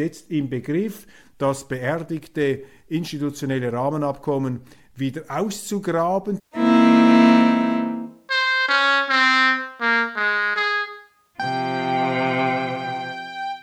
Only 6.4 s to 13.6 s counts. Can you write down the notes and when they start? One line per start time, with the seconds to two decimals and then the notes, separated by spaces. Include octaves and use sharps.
6.56 E3 G#3 A#3 C4 D#4 E4
8.30 C5
8.68 C#4
9.09 C4
9.81 A#3
10.16 G#3
10.56 G#4
11.39 C3 F3 G5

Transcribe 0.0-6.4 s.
jetzt im Begriff, das beerdigte institutionelle Rahmenabkommen wieder auszugraben,